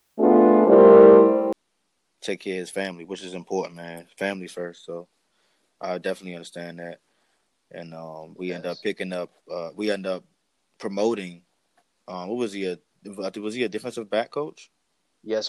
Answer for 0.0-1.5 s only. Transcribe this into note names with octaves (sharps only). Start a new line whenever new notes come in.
A3 B3 D4 F4 G#4 A4
G3 A3 E4 A#4 C5